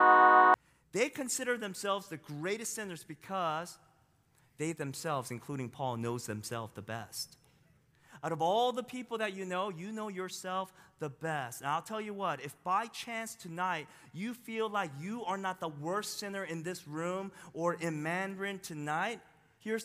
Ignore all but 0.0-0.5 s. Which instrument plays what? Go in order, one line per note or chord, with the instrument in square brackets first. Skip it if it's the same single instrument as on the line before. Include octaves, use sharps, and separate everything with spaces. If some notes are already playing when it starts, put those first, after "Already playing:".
Already playing: [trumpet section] G#3 B3 D#4 F#4